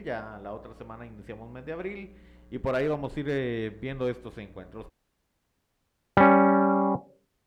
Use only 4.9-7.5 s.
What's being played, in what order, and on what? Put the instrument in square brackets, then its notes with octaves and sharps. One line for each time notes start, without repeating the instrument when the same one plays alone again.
[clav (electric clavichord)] G3 C#4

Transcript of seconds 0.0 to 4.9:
Ya la otra semana iniciamos mes de abril y por ahí vamos a ir eh, viendo estos encuentros.